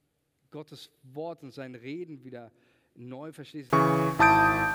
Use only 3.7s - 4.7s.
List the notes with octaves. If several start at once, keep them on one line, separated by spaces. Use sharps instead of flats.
C#3 E3 C#6
G#1 E4 A5 D#6 G6 D7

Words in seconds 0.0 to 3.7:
Gottes Wort und sein Reden wieder neu verstehst.